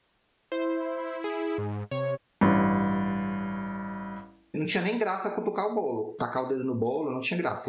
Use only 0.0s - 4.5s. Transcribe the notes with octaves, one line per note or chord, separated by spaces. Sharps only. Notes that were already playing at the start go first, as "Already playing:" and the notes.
E4 C5
G#4
G#2
C3 C#5
A1 G2